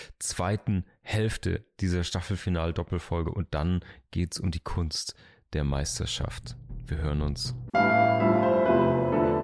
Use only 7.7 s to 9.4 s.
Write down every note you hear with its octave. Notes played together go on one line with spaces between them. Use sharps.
A1 G2 E3 A3 F5
G1 G2 F3 A3 E5
C5
F1 E2 C3 F3 A3 B4
E2 D3 F3 A3 A4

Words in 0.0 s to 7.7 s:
zweiten Hälfte dieser Staffelfinal-Doppelfolge und dann geht's um die Kunst der Meisterschaft. Wir hören uns